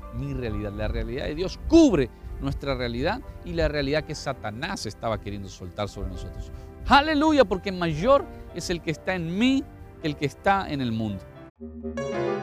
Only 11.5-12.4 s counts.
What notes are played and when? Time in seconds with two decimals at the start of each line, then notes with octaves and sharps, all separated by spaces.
11.58 D#2
11.83 D#2
11.97 C#3 C#5
12.12 C3 G#3 F4 B4
12.26 G4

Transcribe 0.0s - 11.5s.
mi realidad. La realidad de Dios cubre nuestra realidad y la realidad que Satanás estaba queriendo soltar sobre nosotros. Aleluya, porque mayor es el que está en mí que el que está en el mundo.